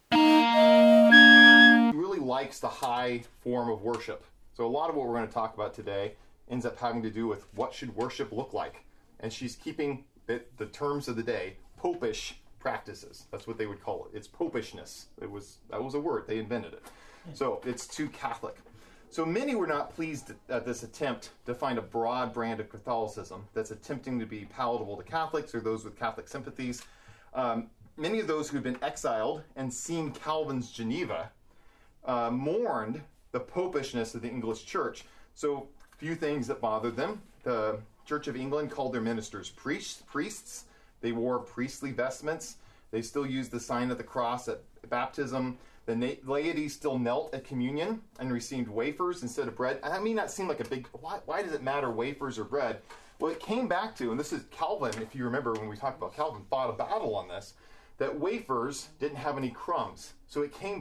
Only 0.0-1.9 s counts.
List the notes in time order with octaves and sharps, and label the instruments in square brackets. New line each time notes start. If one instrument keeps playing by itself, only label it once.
[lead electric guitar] A#3 A#5 [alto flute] D#4
[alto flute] D#5
[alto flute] D4 [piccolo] G#6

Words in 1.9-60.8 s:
really likes the high form of worship. So a lot of what we're going to talk about today ends up having to do with what should worship look like. and she's keeping the, the terms of the day popish practices. That's what they would call it. It's popishness. It was that was a word they invented it. So it's too Catholic. So many were not pleased at this attempt to find a broad brand of Catholicism that's attempting to be palatable to Catholics or those with Catholic sympathies. Um, many of those who had been exiled and seen Calvin's Geneva uh, mourned the popishness of the English church. So, few things that bothered them. The Church of England called their ministers priests. priests. They wore priestly vestments. They still used the sign of the cross at baptism. The na- laity still knelt at communion and received wafers instead of bread. That may not seem like a big. Why, why does it matter wafers or bread? Well, it came back to, and this is Calvin, if you remember when we talked about Calvin, fought a battle on this, that wafers didn't have any crumbs. So it came